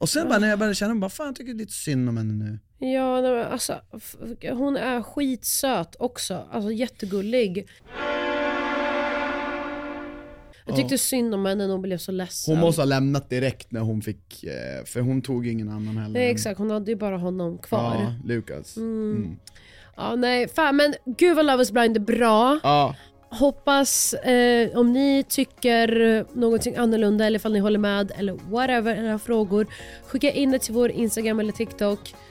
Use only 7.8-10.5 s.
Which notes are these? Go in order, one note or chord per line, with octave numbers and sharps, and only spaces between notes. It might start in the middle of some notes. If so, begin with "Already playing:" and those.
B3 C#4 D4 F4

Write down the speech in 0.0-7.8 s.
Och sen bara när jag började känna, bara, fan jag tycker lite synd om henne nu. Ja, nej, alltså, hon är skitsöt också. Alltså jättegullig.